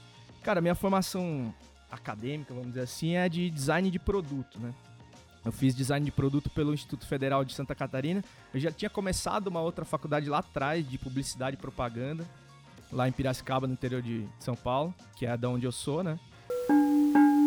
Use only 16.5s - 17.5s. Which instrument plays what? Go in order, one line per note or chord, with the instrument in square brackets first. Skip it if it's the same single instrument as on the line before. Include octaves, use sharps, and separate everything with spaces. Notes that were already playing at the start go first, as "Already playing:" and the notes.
Already playing: [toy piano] B4
D4
D4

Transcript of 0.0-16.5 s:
Cara, minha formação acadêmica, vamos dizer assim, é de design de produto, né? Eu fiz design de produto pelo Instituto Federal de Santa Catarina. Eu já tinha começado uma outra faculdade lá atrás de publicidade e propaganda, lá em Piracicaba, no interior de São Paulo, que é da onde eu sou, né?